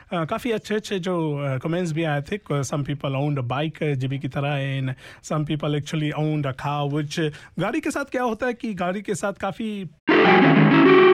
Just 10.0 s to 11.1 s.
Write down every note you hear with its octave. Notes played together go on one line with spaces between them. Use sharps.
D#4 F4 G4 A4
F3 G3 F#4 G5 G#5
D#3 F3 C4 C#4
D#3 G#3
C#4 E4
F#4 G4